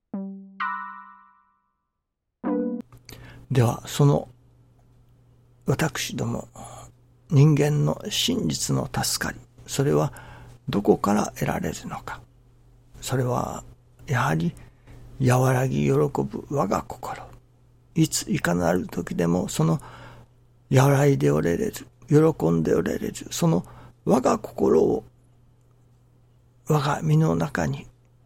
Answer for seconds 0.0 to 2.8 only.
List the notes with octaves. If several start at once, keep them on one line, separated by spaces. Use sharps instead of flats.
G3
B5 C6 D6 E6 F#6 A#6
G3 A#3 B3 D4 B4